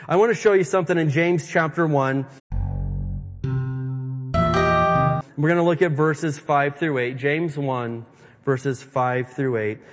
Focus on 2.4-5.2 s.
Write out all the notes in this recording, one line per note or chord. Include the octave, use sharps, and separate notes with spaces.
F#1
C3
E2 A#2 F3 E5
G4 D#5
C3 D#3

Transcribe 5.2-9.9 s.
We're gonna look at verses 5 through 8. James 1, verses 5 through 8.